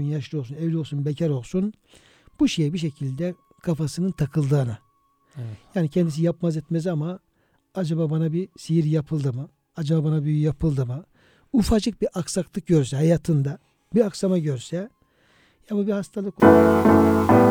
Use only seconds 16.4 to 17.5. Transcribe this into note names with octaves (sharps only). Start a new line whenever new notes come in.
F#2 E3 A3 B4
F#2 E3 A3
A2 G3 B3